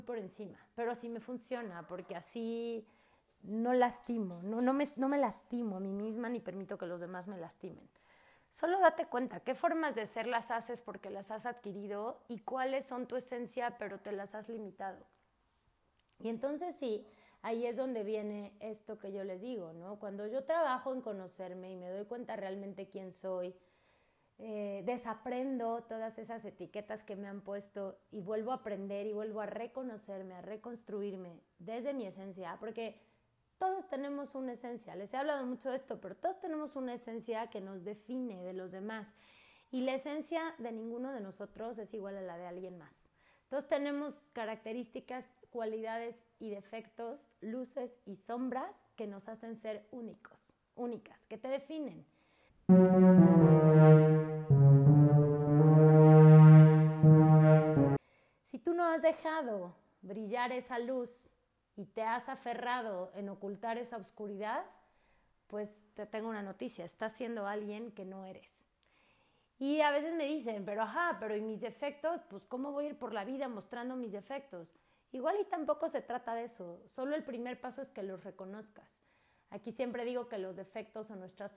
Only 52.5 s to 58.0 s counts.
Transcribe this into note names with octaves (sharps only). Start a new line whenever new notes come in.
F#3
F#3
E3
D#3
C#3
D3
D3
D3
D#3
D#3
C#3